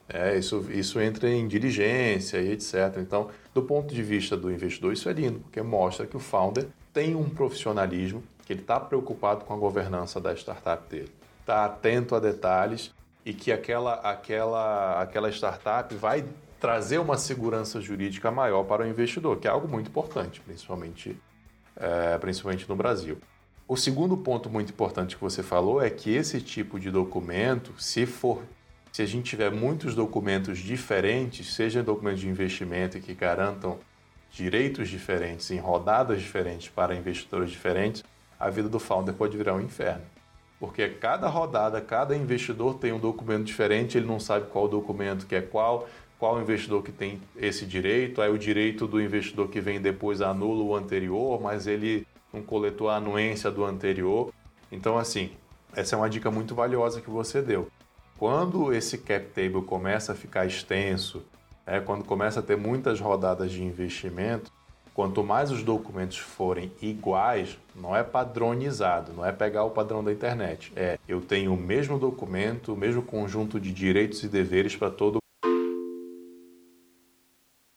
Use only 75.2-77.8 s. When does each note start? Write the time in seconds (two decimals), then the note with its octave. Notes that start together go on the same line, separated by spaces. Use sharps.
75.43 C4 F4 A4 C6